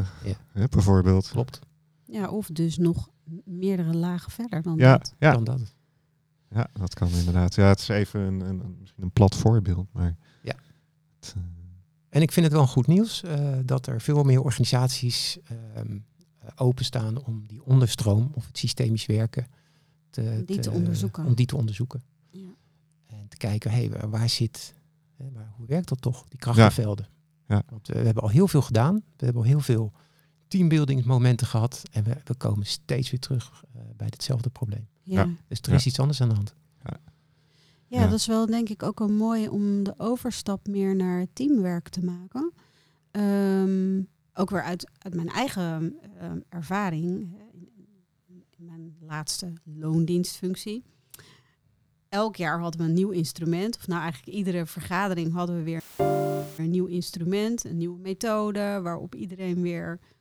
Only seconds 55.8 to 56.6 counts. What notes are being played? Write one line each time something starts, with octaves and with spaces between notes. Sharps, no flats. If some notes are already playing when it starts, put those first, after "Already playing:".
D3 G3 F4 D5 F5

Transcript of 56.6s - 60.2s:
een nieuw instrument, een nieuwe methode, waarop iedereen weer